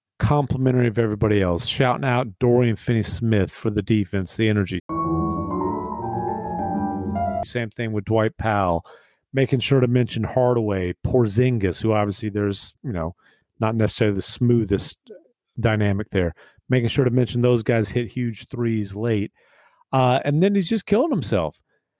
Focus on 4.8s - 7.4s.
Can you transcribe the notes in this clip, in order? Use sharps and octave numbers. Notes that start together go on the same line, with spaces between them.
E3 C#6
E2
G3
G2
F#3 C6
A#5
A3 B5
A3
A#5
A#2
G5
F#3 G#5
A3 A5
F3 G#5
G2 G5
G3
F#2
G3
F5
E5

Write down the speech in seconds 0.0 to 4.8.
complimentary of everybody else, shouting out Dorian Finney Smith for the defense, the energy.